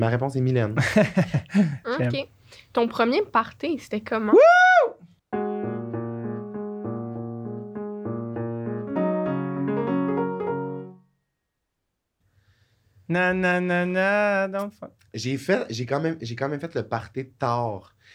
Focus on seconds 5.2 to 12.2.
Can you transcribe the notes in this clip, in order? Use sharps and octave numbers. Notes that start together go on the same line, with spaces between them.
G#3 F#4
A#2
A#2
G#3
G#3
A#2
A#2
G#3
G#3
A#2
A#2
G#3
C#4
F#3 D#4
C#3 C#4
C#3
G#3
A#3
F#3 C#4
G#4
F#3 A#4
G#4
C#3 A#4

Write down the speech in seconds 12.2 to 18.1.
Na, na, na, na, don't fuck. j'ai fait j'ai quand même j'ai quand même fait le party tard.